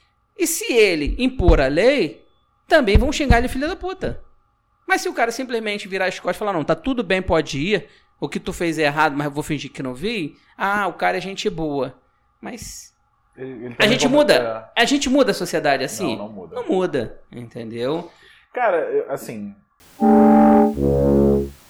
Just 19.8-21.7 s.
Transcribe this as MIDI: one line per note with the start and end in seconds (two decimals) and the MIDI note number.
20.02 20.68 57
20.02 20.68 62
20.02 20.68 68
20.02 20.68 79
20.77 21.45 37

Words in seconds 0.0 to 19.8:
E se ele impor a lei, também vão xingar ele filho da puta. Mas se o cara simplesmente virar as costas e falar, não, tá tudo bem, pode ir. O que tu fez é errado, mas eu vou fingir que não vi. Ah, o cara é gente boa. Mas Ele- ele a gente muda. A gente muda a sociedade assim? Não, não muda. Não muda, entendeu? Cara, assim,